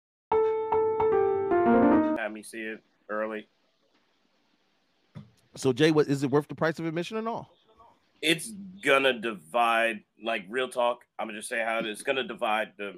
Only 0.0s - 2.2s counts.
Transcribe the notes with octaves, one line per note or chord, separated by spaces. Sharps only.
A4
A4
A4
G4
F4
A#3
C4
D4
D#4